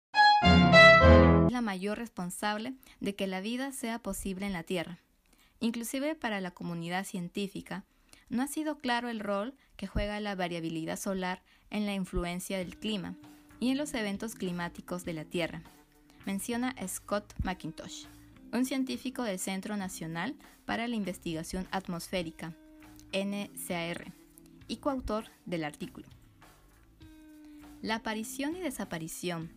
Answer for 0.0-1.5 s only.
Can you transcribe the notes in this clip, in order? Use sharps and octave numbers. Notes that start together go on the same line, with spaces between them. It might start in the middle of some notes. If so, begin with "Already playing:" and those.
G#5
E2 C#3 F3 F5
E5
E2 E3 G#3 C5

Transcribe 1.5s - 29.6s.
la mayor responsable de que la vida sea posible en la Tierra. Inclusive para la comunidad científica, no ha sido claro el rol que juega la variabilidad solar en la influencia del clima y en los eventos climáticos de la Tierra, menciona Scott McIntosh un científico del Centro Nacional para la Investigación Atmosférica, NCAR, y coautor del artículo. La aparición y desaparición